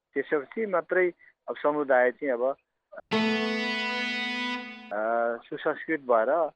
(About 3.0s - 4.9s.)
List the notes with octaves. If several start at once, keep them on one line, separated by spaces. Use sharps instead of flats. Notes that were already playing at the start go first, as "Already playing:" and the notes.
A3 B3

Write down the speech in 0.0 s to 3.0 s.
त्यसपछि मात्रै अब समुदाय चाहिँ अब